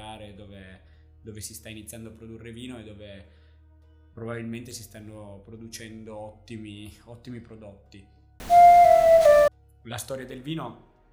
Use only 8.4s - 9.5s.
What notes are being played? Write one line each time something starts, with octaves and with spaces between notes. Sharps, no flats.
F5
E5
E5
D5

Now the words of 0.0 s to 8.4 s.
aree dove, dove, si sta iniziando a produrre vino e dove probabilmente si stanno producendo ottimi, ottimi prodotti.